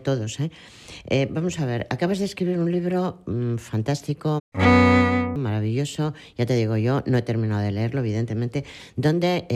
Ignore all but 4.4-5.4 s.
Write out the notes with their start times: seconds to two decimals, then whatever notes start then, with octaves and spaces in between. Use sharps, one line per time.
4.56 F#2 B3